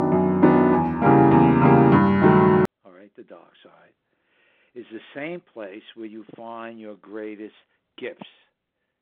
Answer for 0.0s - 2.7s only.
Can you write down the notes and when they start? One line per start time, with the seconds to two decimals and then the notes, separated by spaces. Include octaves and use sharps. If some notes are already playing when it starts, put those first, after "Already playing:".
Already playing: F#2 D#3 F#3 B3 D4
0.12 F#2
0.42 D#3 F#3 B3 D4
0.72 E2
1.02 C#3 E3 G3 A#3
1.31 E2
1.62 C#3 E3 G3 A#3
1.92 G2
2.21 D#3 F#3 A3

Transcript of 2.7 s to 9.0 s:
all right, the dark side, is the same place where you find your greatest gifts.